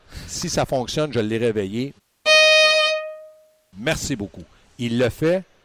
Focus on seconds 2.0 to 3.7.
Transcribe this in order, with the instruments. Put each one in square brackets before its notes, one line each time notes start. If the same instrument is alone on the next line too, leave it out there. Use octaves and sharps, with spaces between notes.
[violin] D#5